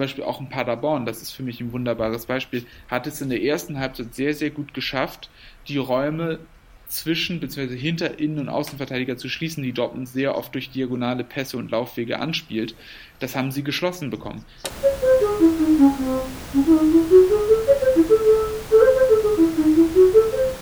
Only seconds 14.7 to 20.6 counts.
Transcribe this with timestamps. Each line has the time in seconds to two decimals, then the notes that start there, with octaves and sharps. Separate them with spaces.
14.83 C#5
15.02 C5
15.21 G#4
15.40 E4
15.59 D#4
15.78 C#4
15.97 C4
16.54 C#4
16.66 E4
16.73 D#4
16.91 E4
17.10 F#4
17.30 G#4
17.48 A4
17.67 C#5
17.81 C5
17.95 E4
18.09 A4
18.24 A4
18.71 A4
18.81 C5
18.95 C5
19.09 A4
19.23 G#4
19.37 E4
19.57 D#4
19.76 E4
19.95 F#4
20.13 A4
20.33 C5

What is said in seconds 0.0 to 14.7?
Beispiel auch ein Paderborn, das ist für mich ein wunderbares Beispiel, hat es in der ersten Halbzeit sehr, sehr gut geschafft, die Räume zwischen bzw. hinter Innen- und Außenverteidiger zu schließen, die Dortmund sehr oft durch diagonale Pässe und Laufwege anspielt. Das haben sie geschlossen bekommen.